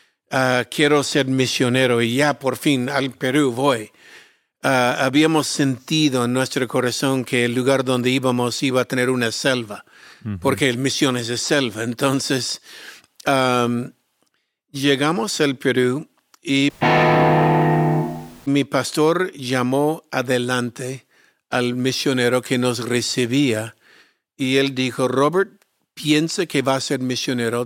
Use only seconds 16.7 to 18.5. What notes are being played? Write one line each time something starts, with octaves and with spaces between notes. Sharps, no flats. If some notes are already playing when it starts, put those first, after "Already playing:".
D#3 B3 F4 F#4 A4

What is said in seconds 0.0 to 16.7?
Ah, quiero ser misionero y ya por fin al Perú voy. Ah, habíamos sentido en nuestro corazón que el lugar donde íbamos iba a tener una selva, porque el misión es de selva. Entonces, am, llegamos al Perú y